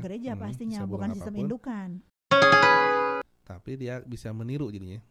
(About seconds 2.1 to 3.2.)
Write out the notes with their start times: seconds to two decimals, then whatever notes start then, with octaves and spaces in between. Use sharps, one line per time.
2.31 C#4
2.42 G#4
2.52 G#4
2.62 B4